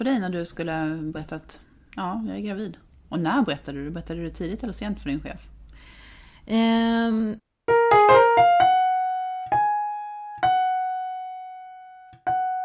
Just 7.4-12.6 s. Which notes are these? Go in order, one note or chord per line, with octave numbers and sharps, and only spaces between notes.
A#4
G#4
C5
A#4
F5
F#5
G#5
F#5
F#5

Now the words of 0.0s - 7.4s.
dig när du skulle berätta att ja, jag är gravid? Och när berättade du? Berättade du det tidigt eller sent för din chef? Ehm,